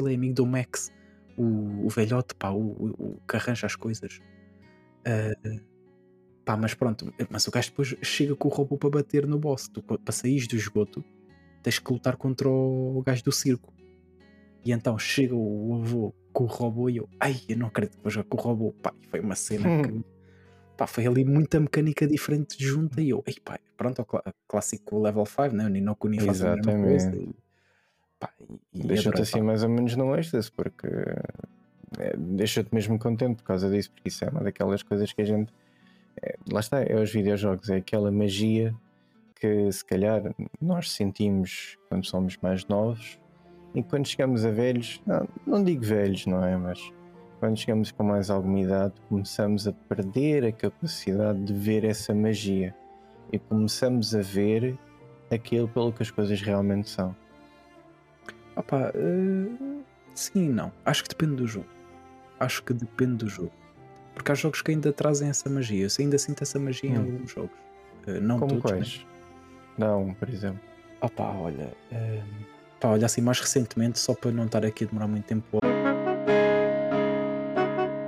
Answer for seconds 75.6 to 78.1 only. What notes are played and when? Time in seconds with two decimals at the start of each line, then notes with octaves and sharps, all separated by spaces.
75.62 C#3 G#3 B3 D#4
75.84 C#4
76.05 F#4
76.27 C#3 G#3 D#4 G#4
76.91 C#3 G#3 D#4
77.56 C#3 G#3 D#4 F#4
77.77 F#4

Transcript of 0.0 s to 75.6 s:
ele é amigo do Max, o, o velhote, pá, o, o, o que arranja as coisas. Uh, Pá, mas pronto, mas o gajo depois chega com o robô para bater no boss. Tu, para sair do esgoto, tens que lutar contra o gajo do circo. E então chega o avô com o robô e eu, ai, eu não acredito que vou jogar com o robô. Pá, foi uma cena que. Pá, foi ali muita mecânica diferente junta e eu, ei, pá, pronto, o clássico level 5, né? O Ninokuni faz a mesma coisa. E, e Deixa-te assim mais ou menos no êxtase, porque é, deixa-te mesmo contente por causa disso, porque isso é uma daquelas coisas que a gente é, lá está, é os videojogos, é aquela magia que se calhar nós sentimos quando somos mais novos e quando chegamos a velhos, não, não digo velhos, não é? Mas quando chegamos com mais alguma idade, começamos a perder a capacidade de ver essa magia e começamos a ver aquilo pelo que as coisas realmente são. Opa, uh, sim e não. Acho que depende do jogo. Acho que depende do jogo. Porque há jogos que ainda trazem essa magia. Eu ainda sinto essa magia hum. em alguns jogos. Uh, não Como todos, quais? Não, por exemplo. Ah pá, olha. Uh, pá, olha assim, mais recentemente, só para não estar aqui a demorar muito tempo, o